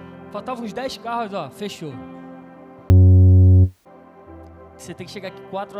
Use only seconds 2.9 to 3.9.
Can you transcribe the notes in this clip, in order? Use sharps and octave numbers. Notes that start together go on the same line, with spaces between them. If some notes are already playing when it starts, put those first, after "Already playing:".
Already playing: F#2